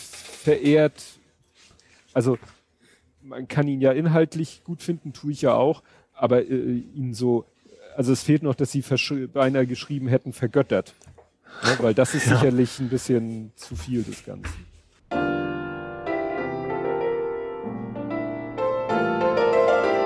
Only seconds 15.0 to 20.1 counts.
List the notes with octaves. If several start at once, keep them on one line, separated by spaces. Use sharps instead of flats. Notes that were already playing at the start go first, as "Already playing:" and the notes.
E2 D3 G3 A#3 D4 F4
E4 G4
F4
E2 C3 E3 E4 G4
G4
F4 A4
G4 A#4
G4 A#4
C2 A#2 A3
D4
E4
A4 C5
A2 E3 G3 A#3 F4 A4
A4 C5
A#4 D5
C5 E5
D5 F5
E4 G4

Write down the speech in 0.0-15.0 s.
verehrt. Also man kann ihn ja inhaltlich gut finden, tue ich ja auch, aber äh, ihn so, also es fehlt noch, dass sie beinahe geschrieben hätten, vergöttert. Ja, weil das ist ja. sicherlich ein bisschen zu viel des Ganzen.